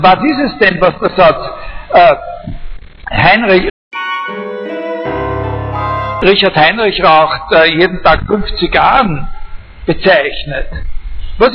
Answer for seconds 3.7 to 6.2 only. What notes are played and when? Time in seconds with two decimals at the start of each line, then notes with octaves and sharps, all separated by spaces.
3.93 A#5 C#6 F#6 D7 D#7
4.28 G3 G#3 B4
4.66 D#4 E4
5.05 C#2 G#2 G4
5.44 A4
5.73 C5 E5 F5 G#5 B5 D#6